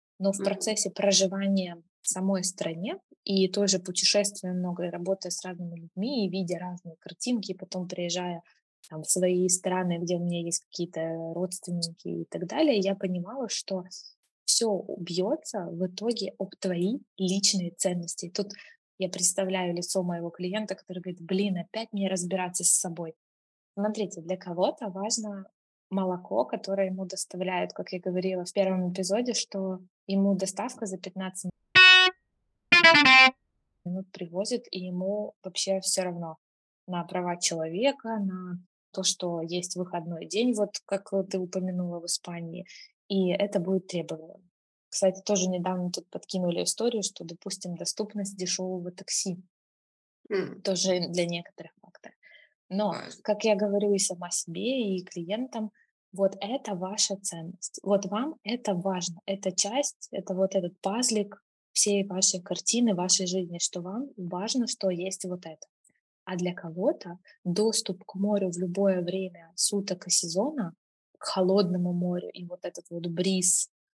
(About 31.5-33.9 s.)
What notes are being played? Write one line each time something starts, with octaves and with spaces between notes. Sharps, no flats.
F#4
F4
E4
D4
C4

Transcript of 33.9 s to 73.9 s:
минут привозит, и ему вообще все равно на права человека, на то, что есть выходной день, вот как ты упомянула в Испании, и это будет требованием. Кстати, тоже недавно тут подкинули историю, что, допустим, доступность дешевого такси mm. тоже для некоторых фактор. Но, как я говорю и сама себе, и клиентам, вот это ваша ценность. Вот вам это важно. Это часть, это вот этот пазлик всей вашей картины, вашей жизни, что вам важно, что есть вот это. А для кого-то доступ к морю в любое время суток и сезона, к холодному морю, и вот этот вот бриз